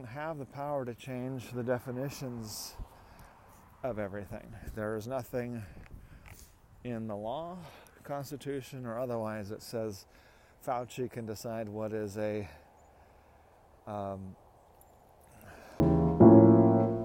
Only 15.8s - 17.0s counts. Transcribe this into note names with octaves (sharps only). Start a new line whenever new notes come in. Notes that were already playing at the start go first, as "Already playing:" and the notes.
Already playing: D#2 C#3 E3 G#3
A2 F3 A#3 C#4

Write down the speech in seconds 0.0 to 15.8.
have the power to change the definitions of everything. There is nothing in the law, Constitution, or otherwise that says Fauci can decide what is a, um,